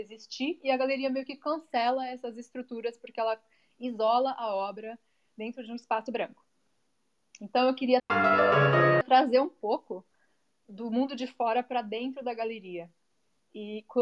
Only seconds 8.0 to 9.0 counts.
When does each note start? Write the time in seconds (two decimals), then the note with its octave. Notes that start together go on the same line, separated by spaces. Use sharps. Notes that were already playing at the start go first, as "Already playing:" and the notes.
8.10 G2 F5
8.24 E5
8.31 B3
8.38 D5
8.52 C#3 C#5
8.73 F3 D#5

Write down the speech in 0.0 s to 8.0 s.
existir e a galeria meio que cancela essas estruturas porque ela isola a obra dentro de um espaço branco. Então eu queria